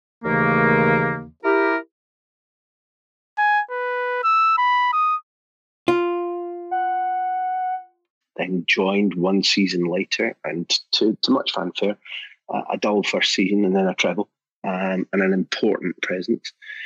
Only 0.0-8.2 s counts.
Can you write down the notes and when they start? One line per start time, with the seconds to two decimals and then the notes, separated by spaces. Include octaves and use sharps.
0.24 D#2 C#3 E3 A3 A#3
1.44 E4 G4 A#4
3.38 G#5
3.71 B4
4.24 E6
4.58 B5
4.93 D#6
5.88 F4
6.71 F#5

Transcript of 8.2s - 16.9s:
then joined one season later, and to, to much fanfare, uh, a dull first season and then a treble um, and an important presence.